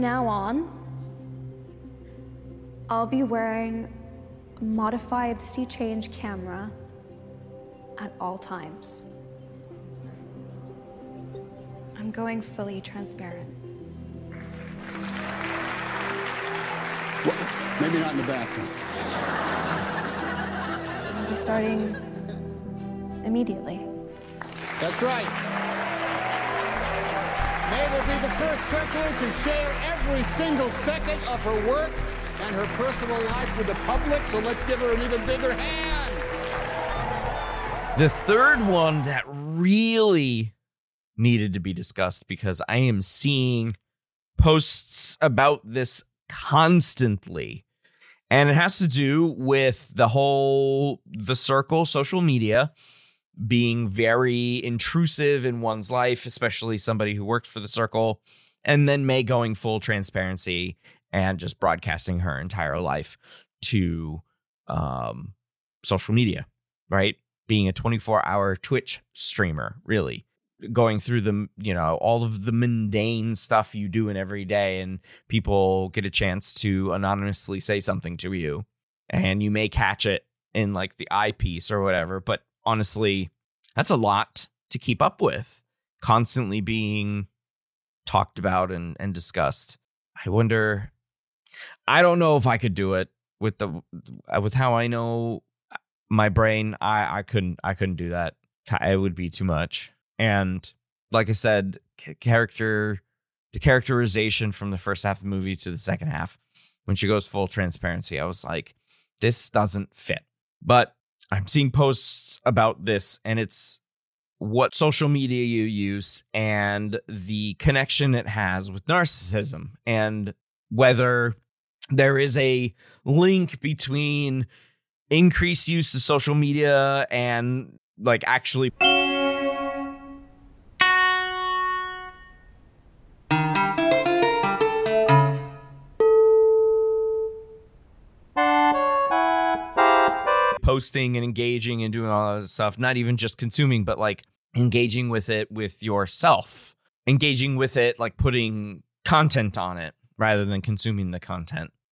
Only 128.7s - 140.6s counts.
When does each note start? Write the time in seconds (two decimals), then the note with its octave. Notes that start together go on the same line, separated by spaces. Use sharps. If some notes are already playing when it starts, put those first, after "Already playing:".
128.81 C#4 F#4 F5 E7 G7
130.81 F#4
133.31 D#3
133.55 G3
133.78 E4
133.91 C5
134.06 F4
134.22 A#4
134.43 G3
134.61 A4
134.86 A3
135.08 C#3
136.00 A4
138.37 D4 F#5 A5 C6
138.74 C#5
139.11 E4 F#5 G#5
139.77 E4 G4 G#4 C5 F5 A#5
140.26 B4 C5 D5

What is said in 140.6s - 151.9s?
posting and engaging and doing all that stuff, not even just consuming, but like engaging with it with yourself, engaging with it, like putting content on it rather than consuming the content.